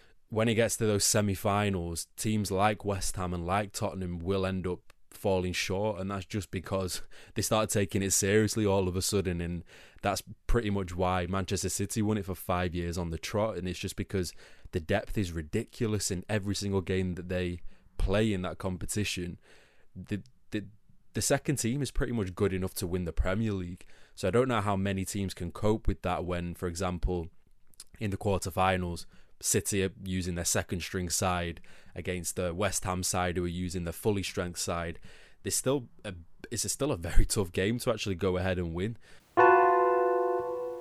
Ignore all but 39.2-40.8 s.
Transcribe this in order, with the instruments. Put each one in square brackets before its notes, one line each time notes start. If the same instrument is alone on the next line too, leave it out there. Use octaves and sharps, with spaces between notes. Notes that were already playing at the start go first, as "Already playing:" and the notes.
[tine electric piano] F4 F#4 B4 A5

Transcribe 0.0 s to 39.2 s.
when it gets to those semi-finals, teams like West Ham and like Tottenham will end up falling short, and that's just because they started taking it seriously all of a sudden, and that's pretty much why Manchester City won it for five years on the trot, and it's just because the depth is ridiculous in every single game that they play in that competition. The the the second team is pretty much good enough to win the Premier League. So I don't know how many teams can cope with that when, for example, in the quarterfinals, City are using their second string side against the West Ham side who are using the fully strength side. There's still a, it's still a very tough game to actually go ahead and win.